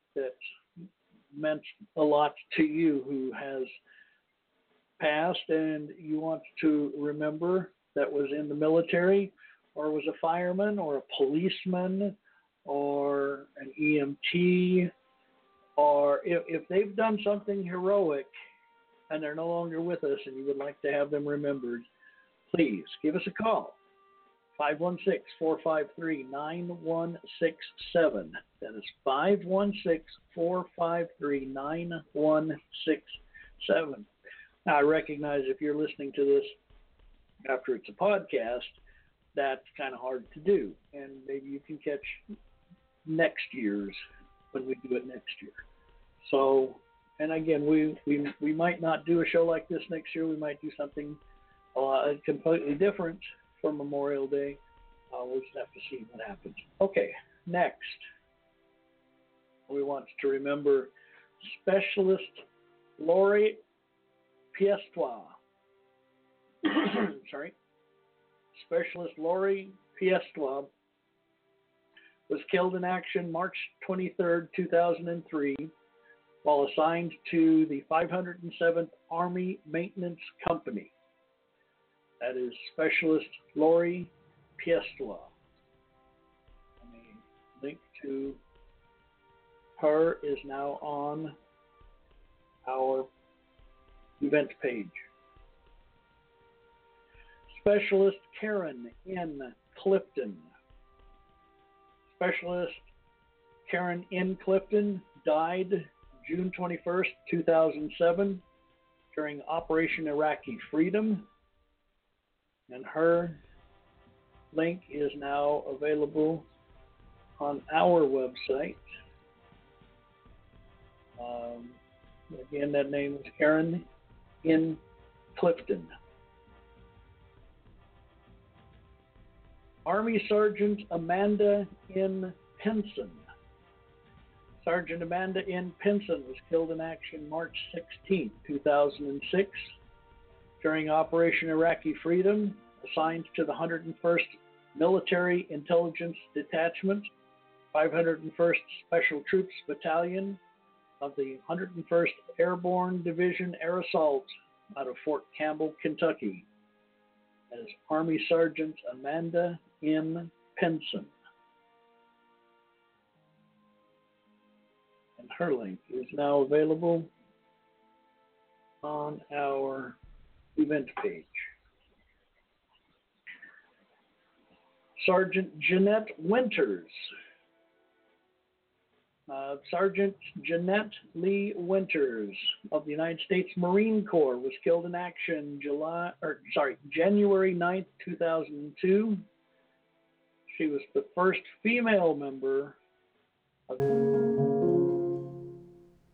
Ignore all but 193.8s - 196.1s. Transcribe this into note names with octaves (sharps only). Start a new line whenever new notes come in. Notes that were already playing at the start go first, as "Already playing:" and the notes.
Already playing: C#3 G#4
A#3
A#3
C#3
F3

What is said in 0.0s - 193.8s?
that meant a lot to you who has passed and you want to remember that was in the military or was a fireman or a policeman or an EMT or if, if they've done something heroic and they're no longer with us and you would like to have them remembered, please give us a call. 516 453 9167. That is 516 453 9167. Now, I recognize if you're listening to this after it's a podcast, that's kind of hard to do. And maybe you can catch next year's when we do it next year. So, and again, we, we, we might not do a show like this next year. We might do something uh, completely different for Memorial Day. Uh, we'll just have to see what happens. Okay, next, we want to remember Specialist Lori Piestewa. Sorry. Specialist Lori Piestewa was killed in action March 23, 2003, while assigned to the 507th Army Maintenance Company. That is Specialist Lori Piestewa. Let link to her is now on our event page. Specialist Karen N. Clifton. Specialist Karen N. Clifton died June 21st, 2007, during Operation Iraqi Freedom. And her link is now available on our website. Um, again, that name is Karen in Clifton. Army Sergeant Amanda in Pinson. Sergeant Amanda N. Pinson was killed in action March 16, 2006, during Operation Iraqi Freedom, assigned to the 101st Military Intelligence Detachment, 501st Special Troops Battalion of the 101st Airborne Division Air Assault out of Fort Campbell, Kentucky, as Army Sergeant Amanda M. Pinson. Her link is now available on our event page. Sergeant Jeannette Winters. Uh, Sergeant Jeannette Lee Winters of the United States Marine Corps was killed in action July or sorry, January 9th, 2002. She was the first female member of